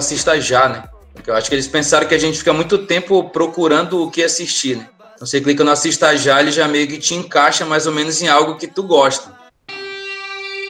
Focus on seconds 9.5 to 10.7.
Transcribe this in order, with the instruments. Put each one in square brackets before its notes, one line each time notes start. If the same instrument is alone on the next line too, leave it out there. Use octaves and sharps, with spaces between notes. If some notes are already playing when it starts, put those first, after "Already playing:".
[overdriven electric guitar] G4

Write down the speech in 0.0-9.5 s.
Assista Já, né? Porque eu acho que eles pensaram que a gente fica muito tempo procurando o que assistir, né? Então você clica no Assista Já, ele já meio que te encaixa mais ou menos em algo que tu gosta.